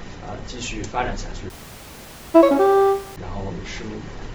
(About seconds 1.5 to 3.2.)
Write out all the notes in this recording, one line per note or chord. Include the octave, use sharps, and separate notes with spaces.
E4
C#5
C#4
G4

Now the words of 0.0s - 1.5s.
啊继续发展下去？